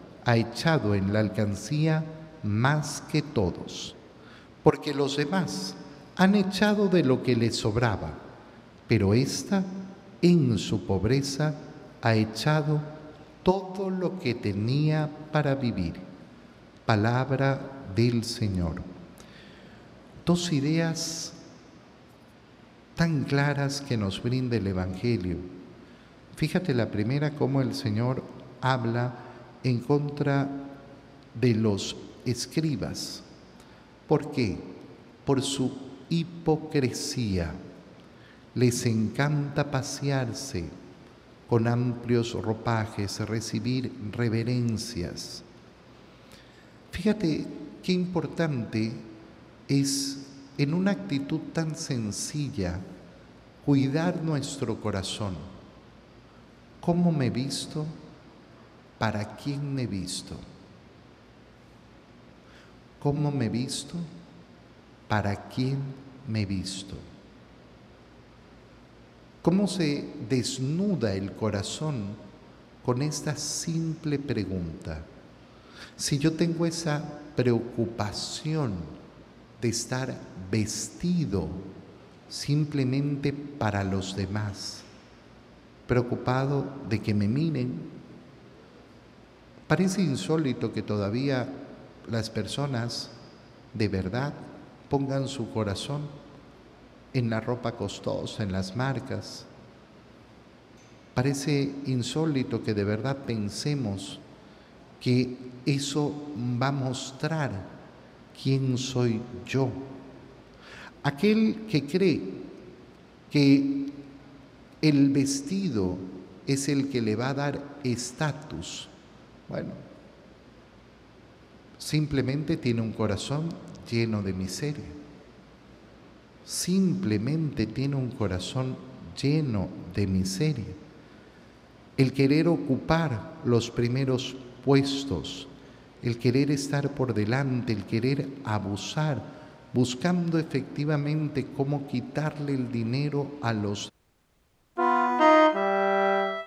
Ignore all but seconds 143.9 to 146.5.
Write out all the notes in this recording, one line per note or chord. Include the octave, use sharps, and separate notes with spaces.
B3 F4 B4
D#4 F4 A#5 C6
G3 E5